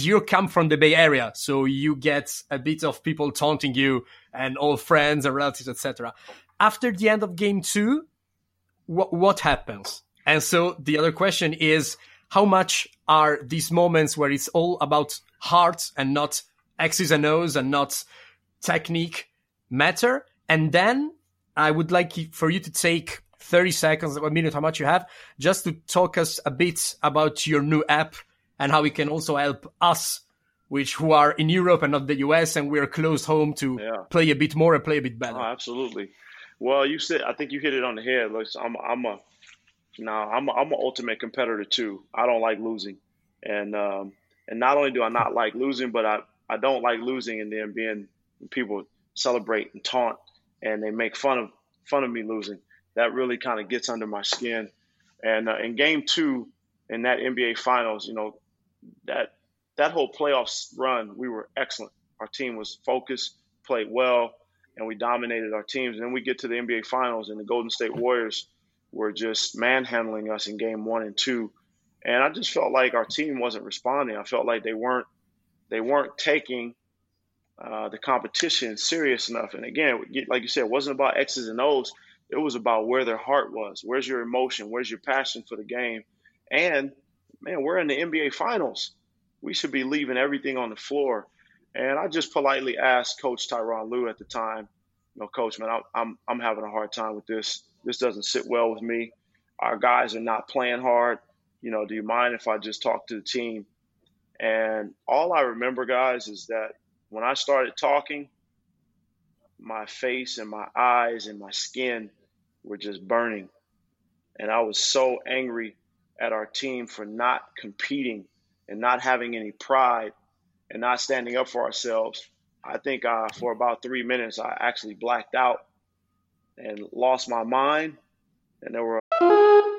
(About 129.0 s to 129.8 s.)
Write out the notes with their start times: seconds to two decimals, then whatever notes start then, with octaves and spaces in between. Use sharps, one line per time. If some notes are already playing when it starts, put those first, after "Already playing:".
129.12 E5
129.21 F4
129.30 G#4